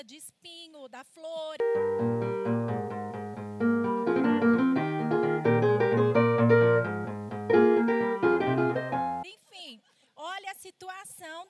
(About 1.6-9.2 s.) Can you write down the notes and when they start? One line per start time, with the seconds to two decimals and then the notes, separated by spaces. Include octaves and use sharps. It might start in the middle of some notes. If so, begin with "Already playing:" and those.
Already playing: G4 A#4
1.75 G2
1.99 A#2
2.22 G3
2.45 A#2
2.68 G#2
2.90 G#2
3.14 G#2
3.37 G#2
3.60 A#3
3.84 G3
4.06 F3 F4 G#4
4.16 C4
4.24 A#3 D4
4.29 G2
4.42 A#3
4.53 F3
4.58 C4
4.76 D#3 D#4 G4
4.99 A#3
5.11 F4 G#4
5.23 D#3
5.44 A#2 G4 A#4
5.62 G#4 C5
5.68 G#3
5.80 G4 A#4
5.91 A#2
5.97 G#4 C5
6.14 A#2 A#4 D5
6.38 A#2
6.49 A#4 D5
6.61 F3
6.84 G#2
7.07 G#2
7.31 G#2
7.50 A#4
7.53 A#3 F4 G#4
7.76 A#3
7.88 G4 A#4
8.00 G3
8.23 F2 F4 G#4
8.40 D#4 G4
8.46 C3
8.57 F4 G#4
8.69 C3
8.75 C5 D#5
8.92 F2 F5 G#5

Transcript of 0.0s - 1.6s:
de espinho, da flor,